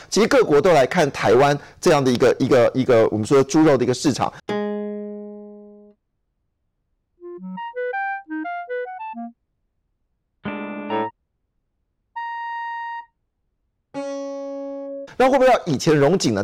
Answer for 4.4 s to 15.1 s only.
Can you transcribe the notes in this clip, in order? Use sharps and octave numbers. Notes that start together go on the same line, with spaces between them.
G#3
F4
F#3
A#5
B4
G5
D#4
F5
B4
F#5
A5
A#3
C#2 A2 G#3 D4
A2 A#5
A#5
C#4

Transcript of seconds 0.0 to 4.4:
其实各国都来看台湾这样的一个一个一个我们说猪肉的一个市场。